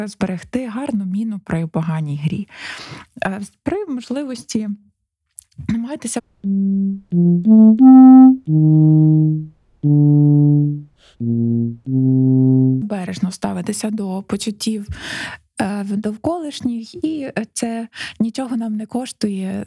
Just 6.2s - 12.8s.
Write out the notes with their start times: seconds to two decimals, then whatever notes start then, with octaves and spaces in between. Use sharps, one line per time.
6.44 G3
7.12 F3
7.46 A3
7.80 C4
8.48 D#3
9.84 D3
11.21 A#2
11.87 C3